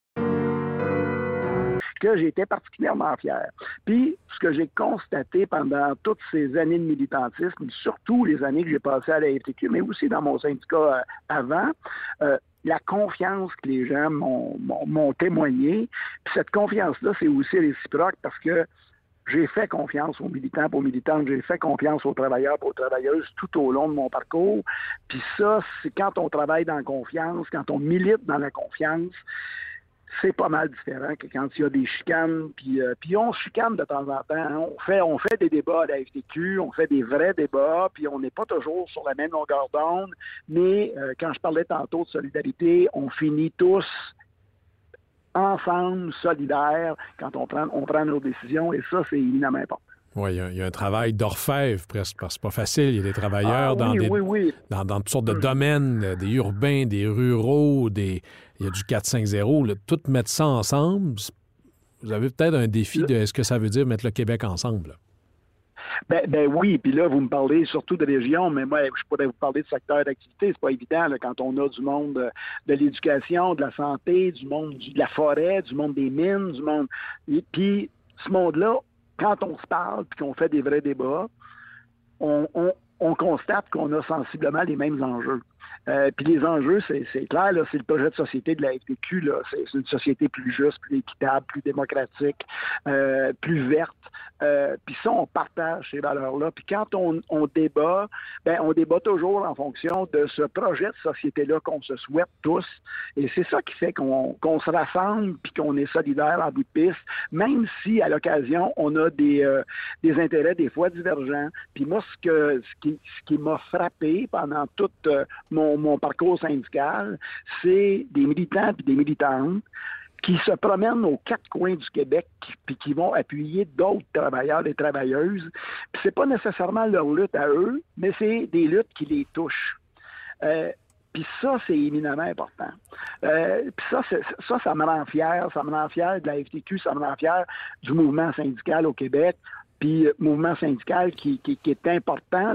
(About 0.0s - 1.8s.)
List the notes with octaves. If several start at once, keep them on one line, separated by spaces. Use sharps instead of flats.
G2 D3 F#3 A#3 A#4
G2 D3 F#3 A#3 B4
C#2 B2 F#3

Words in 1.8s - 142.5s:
que j'étais particulièrement fier. Puis ce que j'ai constaté pendant toutes ces années de militantisme, surtout les années que j'ai passées à la FTQ, mais aussi dans mon syndicat euh, avant, euh, la confiance que les gens m'ont témoigné. Puis cette confiance-là, c'est aussi réciproque parce que j'ai fait confiance aux militants, aux militantes, j'ai fait confiance aux travailleurs, aux travailleuses tout au long de mon parcours. Puis ça, c'est quand on travaille dans la confiance, quand on milite dans la confiance, c'est pas mal différent que quand il y a des chicanes, puis, euh, puis on chicane de temps en temps. Hein. On, fait, on fait des débats à la FTQ, on fait des vrais débats, puis on n'est pas toujours sur la même longueur d'onde, mais euh, quand je parlais tantôt de solidarité, on finit tous ensemble, solidaires, quand on prend, on prend nos décisions, et ça, c'est éminemment important. Oui, il y, a un travail d'orfèvre presque, parce que c'est pas facile. Il y a des travailleurs ah dans, des, Dans, dans, toutes sortes de domaines, des urbains, des ruraux, des, il y a du 4-5-0. Tout mettre ça ensemble, vous avez peut-être un défi de est-ce que ça veut dire mettre le Québec ensemble? Ben, ben oui, puis là, vous me parlez surtout de région, mais moi, je pourrais vous parler de secteur d'activité. C'est pas évident quand on a du monde de, l'éducation, de la santé, du monde de la forêt, du monde des mines, du monde. Puis, ce monde-là, quand on se parle puis qu'on fait des vrais débats, on constate qu'on a sensiblement les mêmes enjeux. Euh, puis les enjeux, c'est clair, c'est le projet de société de la FTQ. C'est une société plus juste, plus équitable, plus démocratique, euh, plus verte. Euh, puis ça, on partage ces valeurs-là. Puis quand on, on, débat, ben on débat toujours en fonction de ce projet de société-là qu'on se souhaite tous. Et c'est ça qui fait qu'on se rassemble puis qu'on est solidaire en bout de piste, même si à l'occasion on a des, euh, des intérêts des fois divergents. Puis moi, ce que ce qui, ce qui m'a frappé pendant tout mon parcours syndical, c'est des militants et des militantes qui se promènent aux quatre coins du Québec puis qui vont appuyer d'autres travailleurs et travailleuses. Puis c'est pas nécessairement leur lutte à eux, mais c'est des luttes qui les touchent. Euh, puis ça, c'est éminemment important. Euh, puis ça, ça, ça me rend fier. Ça me rend fier de la FTQ, ça me rend fier du mouvement syndical au Québec puis euh, mouvement syndical qui, qui, est important.